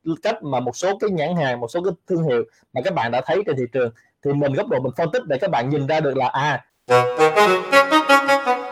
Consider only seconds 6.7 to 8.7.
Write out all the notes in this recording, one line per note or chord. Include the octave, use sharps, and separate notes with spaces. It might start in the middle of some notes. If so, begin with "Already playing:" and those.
B2
D#3
G#3
F#3
C#4
D#4
C#4
C#4
B3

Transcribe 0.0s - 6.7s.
cách mà một số cái nhãn hàng một số cái thương hiệu mà các bạn đã thấy trên thị trường. Thì mình góc độ mình phân tích để các bạn nhìn ra được là à